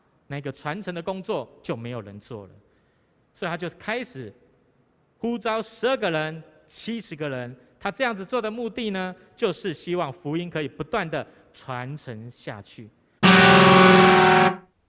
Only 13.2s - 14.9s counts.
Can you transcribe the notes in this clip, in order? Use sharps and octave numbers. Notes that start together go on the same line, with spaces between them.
F#3 G4